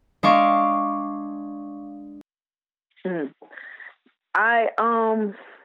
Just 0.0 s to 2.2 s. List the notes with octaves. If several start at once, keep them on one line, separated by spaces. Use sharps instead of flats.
G#3 D4 F5 C#6 D6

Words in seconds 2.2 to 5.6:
Hmm. I um,